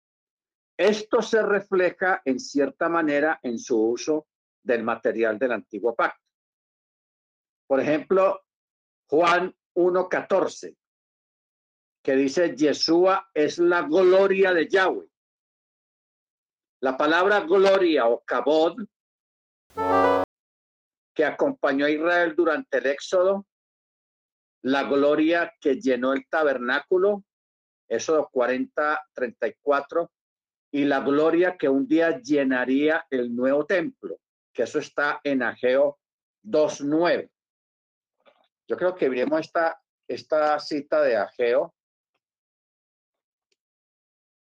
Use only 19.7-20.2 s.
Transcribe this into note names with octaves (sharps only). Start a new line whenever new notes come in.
F#2 F#3 A4
G4
B4